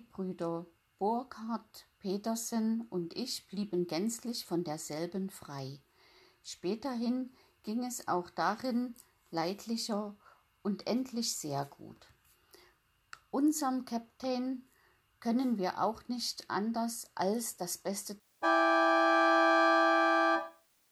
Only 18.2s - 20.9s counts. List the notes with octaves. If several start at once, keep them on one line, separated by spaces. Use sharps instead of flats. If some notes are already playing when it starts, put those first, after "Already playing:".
E4 D5 G5 G#5